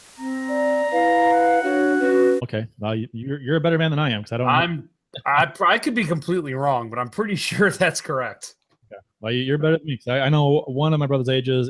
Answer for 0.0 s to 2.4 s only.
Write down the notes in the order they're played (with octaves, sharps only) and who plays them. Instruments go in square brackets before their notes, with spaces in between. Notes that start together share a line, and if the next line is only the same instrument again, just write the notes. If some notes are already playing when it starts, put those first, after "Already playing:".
[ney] C4 [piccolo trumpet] A#5
[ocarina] D5
[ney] E4 [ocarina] B4 [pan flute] F5
[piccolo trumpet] F#5
[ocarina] D4 [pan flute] F#4 [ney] C#5
[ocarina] C#4 [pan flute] F#4 [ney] B4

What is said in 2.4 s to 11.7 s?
Okay, well, you, you're you're a better man than I am because I don't. I'm, I, I could be completely wrong, but I'm pretty sure that's correct. Well, you- you're better than me 'cause I, I know one of my brother's ages,